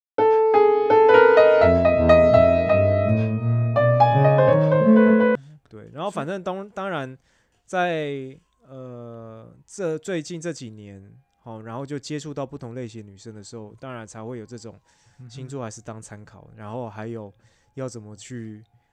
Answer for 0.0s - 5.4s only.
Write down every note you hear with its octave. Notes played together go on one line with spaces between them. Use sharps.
A4
G#4
A4
B4
A#4
D#5
F2 E5
D#5
E2
D#5
F2 E5
G2 D#5
A2
A#2
B2 D5
G#5
C#3
D#5
C5
D#3 C#5
C5
A3
B4
B4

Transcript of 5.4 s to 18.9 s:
对。然后反正当当然在呃这最近这几年，好，然后就接触到不同类型女生的时候，当然才会有这种星座还是当参考，然后还有要怎么去